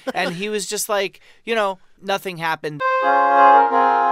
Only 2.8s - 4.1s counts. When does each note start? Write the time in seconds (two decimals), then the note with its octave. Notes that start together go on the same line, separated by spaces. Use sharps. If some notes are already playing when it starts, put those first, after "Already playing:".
Already playing: C5
3.02 C#4 F4 G#4
3.35 C5
3.53 A#4
3.70 C4 F4 G#4 A#4